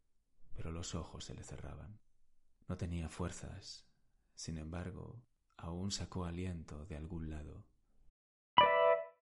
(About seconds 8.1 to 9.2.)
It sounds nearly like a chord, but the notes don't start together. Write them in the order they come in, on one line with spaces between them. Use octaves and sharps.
B5 D5 B4 E5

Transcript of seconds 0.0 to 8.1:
pero los ojos se le cerraban. No tenía fuerzas. Sin embargo, aún sacó aliento de algún lado